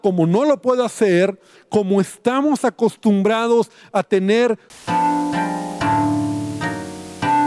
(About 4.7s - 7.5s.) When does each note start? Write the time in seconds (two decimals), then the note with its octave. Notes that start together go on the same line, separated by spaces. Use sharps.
4.87 F3 B3 D4
5.33 F3 G3 G#3 G5
5.81 F#2 A2 D3 A3 D4 F4
6.61 F#3 A#3 D#4
7.22 C3 D4 G4 B4 A#5 B5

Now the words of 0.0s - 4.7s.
como no lo puedo hacer, como estamos acostumbrados a tener